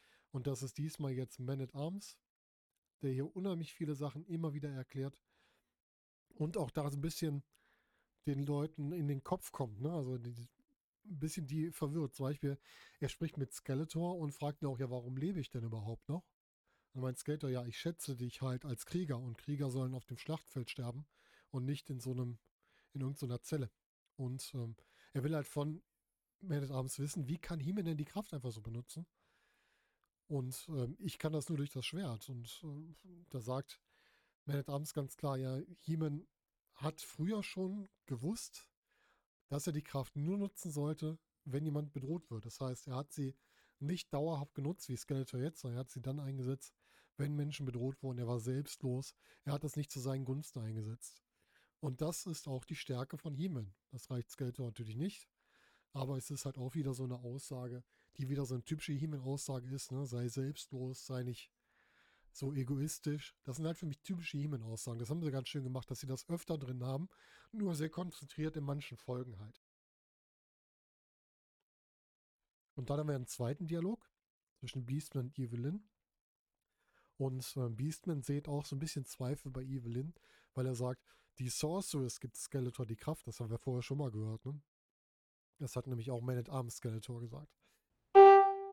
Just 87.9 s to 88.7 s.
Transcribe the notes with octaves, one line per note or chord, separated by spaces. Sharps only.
G4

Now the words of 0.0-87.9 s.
Und das ist diesmal jetzt Man at Arms, der hier unheimlich viele Sachen immer wieder erklärt. Und auch da so ein bisschen den Leuten in den Kopf kommt. Ne? Also die, ein bisschen die verwirrt. Zum Beispiel, er spricht mit Skeletor und fragt ihn auch, ja, warum lebe ich denn überhaupt noch? Und meint Skeletor, ja, ich schätze dich halt als Krieger und Krieger sollen auf dem Schlachtfeld sterben und nicht in so einem, in irgendeiner Zelle. Und ähm, er will halt von Man at Arms wissen, wie kann He-Man denn die Kraft einfach so benutzen? Und ähm, ich kann das nur durch das Schwert. Und äh, da sagt Man at Arms ganz klar, ja, He-Man hat früher schon gewusst, dass er die Kraft nur nutzen sollte, wenn jemand bedroht wird. Das heißt, er hat sie nicht dauerhaft genutzt, wie Skeletor jetzt, sondern er hat sie dann eingesetzt, wenn Menschen bedroht wurden. Er war selbstlos. Er hat das nicht zu seinen Gunsten eingesetzt. Und das ist auch die Stärke von He-Man. Das reicht Skeletor natürlich nicht. Aber es ist halt auch wieder so eine Aussage, die wieder so eine typische He-Man-Aussage ist. Ne? Sei selbstlos, sei nicht so egoistisch. Das sind halt für mich typische He-Man-Aussagen. Das haben sie ganz schön gemacht, dass sie das öfter drin haben, nur sehr konzentriert in manchen Folgen halt. Und dann haben wir einen zweiten Dialog zwischen Beastman und Evelyn. Und äh, Beastman sieht auch so ein bisschen Zweifel bei Evelyn, weil er sagt, die Sorceress gibt Skeletor die Kraft. Das haben wir vorher schon mal gehört. Ne? Das hat nämlich auch Man at Arms Skeletor gesagt.